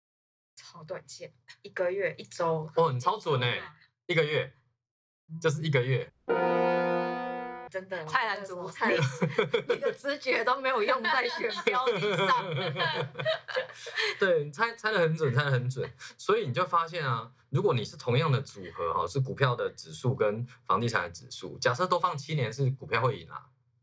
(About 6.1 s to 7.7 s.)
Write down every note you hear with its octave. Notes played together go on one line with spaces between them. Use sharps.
F3 B3 A#4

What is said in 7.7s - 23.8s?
真的蔡澜族蔡澜族你的直觉都没有用在选 标的上。对，你猜猜的很准，猜的很准。所以你就发现啊，如果你是同样的组合哈，是股票的指数跟房地产的指数，假设都放七年，是股票会赢啊。